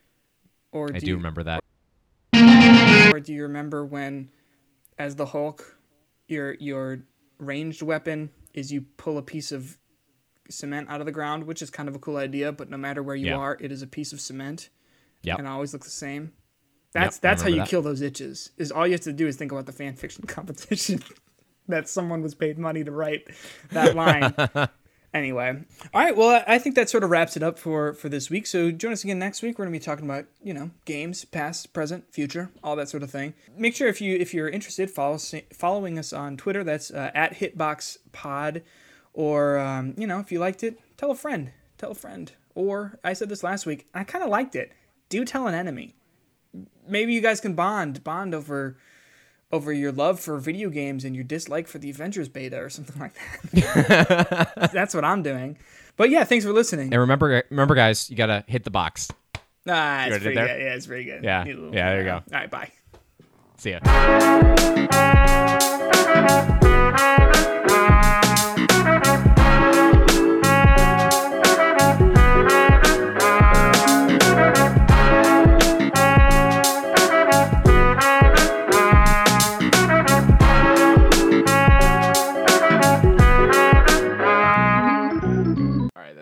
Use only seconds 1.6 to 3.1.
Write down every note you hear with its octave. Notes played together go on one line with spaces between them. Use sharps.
A#3
C4
A#3
A#3
G#3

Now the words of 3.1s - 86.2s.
Or do you remember when, as the Hulk, your your ranged weapon is you pull a piece of cement out of the ground, which is kind of a cool idea. But no matter where you Yeah. are, it is a piece of cement, Yep. and it always looks the same. That's I that's how you that. kill those itches. Is all you have to do is think about the fan fiction competition that someone was paid money to write that line. anyway, all right. Well, I think that sort of wraps it up for for this week. So join us again next week. We're gonna be talking about you know games, past, present, future, all that sort of thing. Make sure if you if you're interested, follow following us on Twitter. That's uh, at HitboxPod, or um, you know if you liked it, tell a friend. Tell a friend. Or I said this last week. I kind of liked it. Do tell an enemy. Maybe you guys can bond bond over over your love for video games and your dislike for the Avengers beta or something like that. That's what I'm doing. But yeah, thanks for listening. And remember, remember, guys, you gotta hit the box. Ah, it's it pretty good. Yeah, it's pretty good. Yeah. Little- Yeah, there you go. All right, bye. See ya.